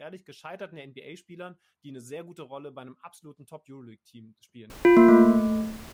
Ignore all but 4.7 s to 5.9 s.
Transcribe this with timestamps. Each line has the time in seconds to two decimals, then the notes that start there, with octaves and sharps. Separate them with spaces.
4.85 F4
4.97 A#3
5.08 A3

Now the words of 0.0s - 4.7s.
ehrlich, gescheiterten NBA-Spielern, die eine sehr gute Rolle bei einem absoluten Top-Euroleague-Team spielen.